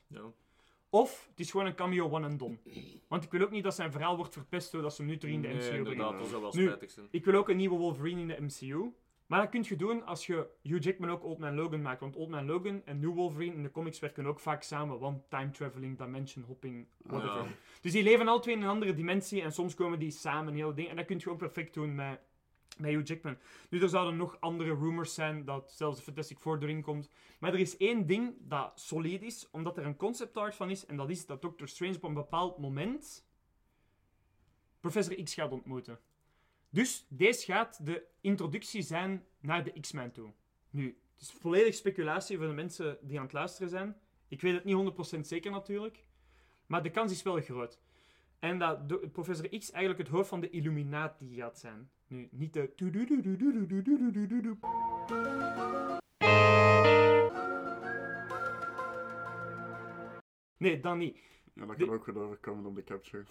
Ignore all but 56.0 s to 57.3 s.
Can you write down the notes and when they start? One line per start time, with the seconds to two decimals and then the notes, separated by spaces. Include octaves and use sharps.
56.22 G#2 A3 G#4 C5 D#5
56.84 D4 A#4